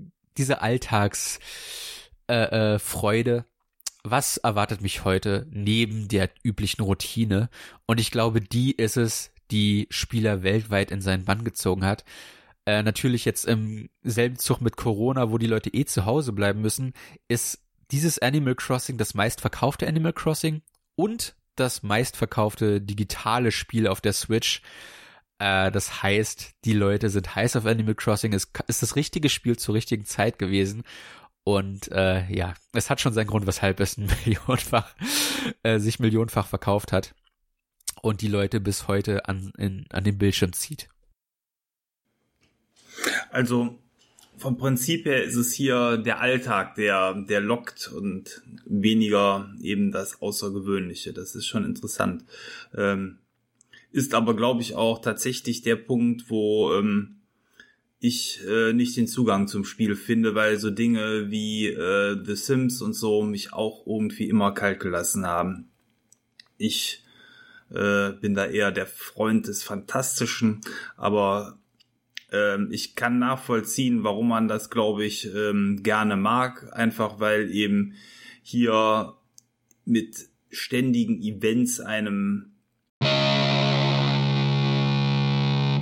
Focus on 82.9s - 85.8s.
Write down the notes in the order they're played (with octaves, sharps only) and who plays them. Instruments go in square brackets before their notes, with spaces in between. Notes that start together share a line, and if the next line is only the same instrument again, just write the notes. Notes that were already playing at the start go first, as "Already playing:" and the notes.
[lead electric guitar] C#2 D#5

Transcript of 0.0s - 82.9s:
diese Alltags äh, äh, Freude was erwartet mich heute neben der üblichen Routine? Und ich glaube, die ist es, die Spieler weltweit in seinen Bann gezogen hat. Äh, natürlich jetzt im selben Zug mit Corona, wo die Leute eh zu Hause bleiben müssen, ist dieses Animal Crossing das meistverkaufte Animal Crossing und das meistverkaufte digitale Spiel auf der Switch. Äh, das heißt, die Leute sind heiß auf Animal Crossing. Es ist das richtige Spiel zur richtigen Zeit gewesen. Und äh, ja, es hat schon seinen Grund, weshalb es ein millionenfach, äh, sich millionenfach verkauft hat und die Leute bis heute an, in, an den Bildschirm zieht. Also vom Prinzip her ist es hier der Alltag, der, der lockt und weniger eben das Außergewöhnliche. Das ist schon interessant. Ähm, ist aber, glaube ich, auch tatsächlich der Punkt, wo ähm, ich äh, nicht den Zugang zum Spiel finde, weil so Dinge wie äh, The Sims und so mich auch irgendwie immer kalt gelassen haben. Ich äh, bin da eher der Freund des Fantastischen, aber äh, ich kann nachvollziehen, warum man das, glaube ich, ähm, gerne mag, einfach weil eben hier mit ständigen Events einem